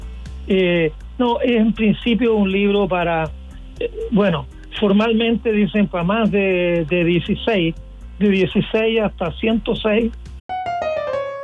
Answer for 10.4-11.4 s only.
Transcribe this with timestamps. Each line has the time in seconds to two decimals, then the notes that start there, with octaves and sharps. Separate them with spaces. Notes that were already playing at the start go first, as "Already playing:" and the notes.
10.49 F#5
10.66 F5
10.82 D#5
10.97 D5
11.07 C5
11.13 C#5